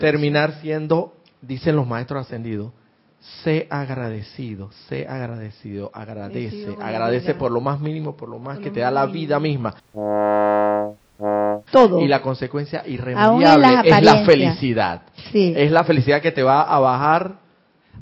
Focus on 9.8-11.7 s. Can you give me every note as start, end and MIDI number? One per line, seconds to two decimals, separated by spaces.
9.97 10.88 44
11.22 11.52 44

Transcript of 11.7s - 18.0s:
Todo. Y la consecuencia irremediable es la felicidad. Sí. Es la felicidad que te va a bajar